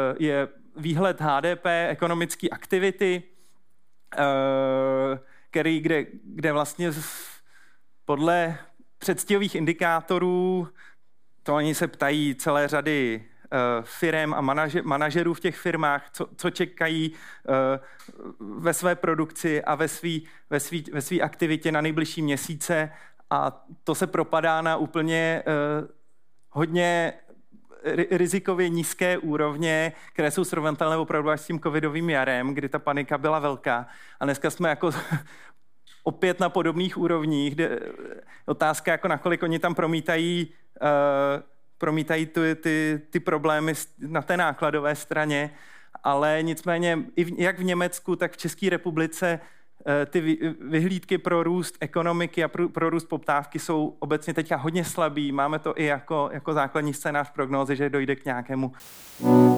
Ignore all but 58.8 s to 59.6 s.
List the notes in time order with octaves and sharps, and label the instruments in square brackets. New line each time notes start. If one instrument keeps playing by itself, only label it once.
[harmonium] B2 F#3 B3 D4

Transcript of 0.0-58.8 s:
je výhled HDP, ekonomické aktivity, který, kde, kde vlastně podle předstihových indikátorů, to oni se ptají celé řady Eh, firem a manažer, manažerů v těch firmách, co, co čekají eh, ve své produkci a ve své ve svý, ve svý aktivitě na nejbližší měsíce a to se propadá na úplně eh, hodně rizikově nízké úrovně, které jsou srovnatelné opravdu až s tím covidovým jarem, kdy ta panika byla velká. A dneska jsme jako opět na podobných úrovních, kde otázka, jako nakolik oni tam promítají uh, promítají ty, ty, ty problémy na té nákladové straně, ale nicméně i v, jak v Německu, tak v České republice ty vyhlídky pro růst ekonomiky a pro, růst poptávky jsou obecně teďka hodně slabý. Máme to i jako, jako základní scénář prognózy, že dojde k nějakému uh,